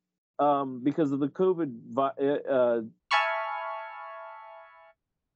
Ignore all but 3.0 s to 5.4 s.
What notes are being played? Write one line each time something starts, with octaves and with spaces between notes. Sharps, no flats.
E5 G#5 A5 B5 C#6 F6